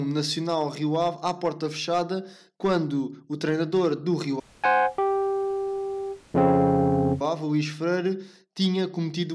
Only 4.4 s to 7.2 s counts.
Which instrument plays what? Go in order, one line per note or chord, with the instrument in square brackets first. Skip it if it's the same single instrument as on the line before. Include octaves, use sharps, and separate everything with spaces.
[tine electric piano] C5 F#5 G#5
G4
F2 C#3 C4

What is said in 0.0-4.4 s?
Nacional Rio Ave à porta fechada, quando o treinador do Rio